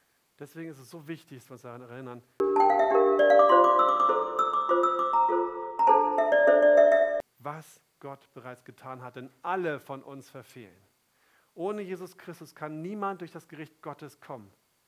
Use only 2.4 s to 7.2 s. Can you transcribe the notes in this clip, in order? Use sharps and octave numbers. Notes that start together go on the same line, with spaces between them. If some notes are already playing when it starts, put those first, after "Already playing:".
Already playing: D4 G4 A#4
A5
G5
F5
E5
D4 G4 A#4
D5
F5
D6
F4 C5 C6
D6
E6
D6
D6
E4 A4 C5
E6
D6
F4 C5 D6
E6
D6
A#5
F4 A4 C5
A#5
D4 A4 C5 A5
E5
D5
D4 A4 C5 E5
D5
E5
E5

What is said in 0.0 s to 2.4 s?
Deswegen ist es so wichtig, dass wir uns daran erinnern,